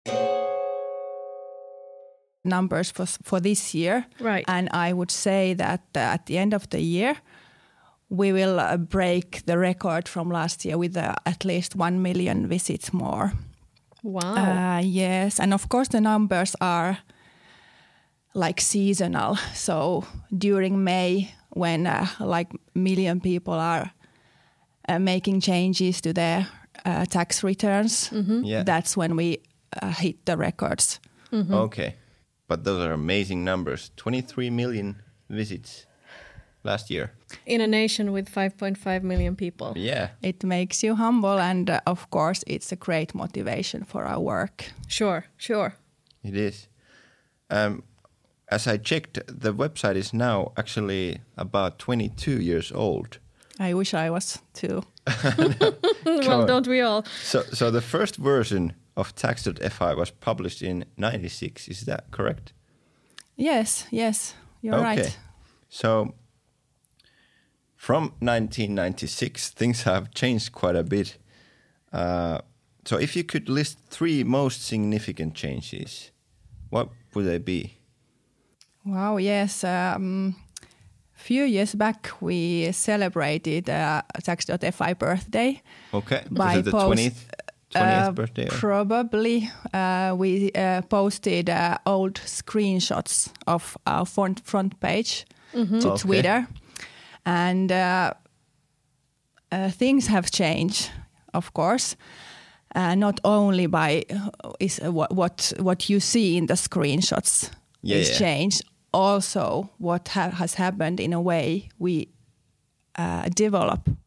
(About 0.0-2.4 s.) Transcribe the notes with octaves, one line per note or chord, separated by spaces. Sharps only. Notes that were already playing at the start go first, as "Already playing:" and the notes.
G#4 C5 C#5 F#5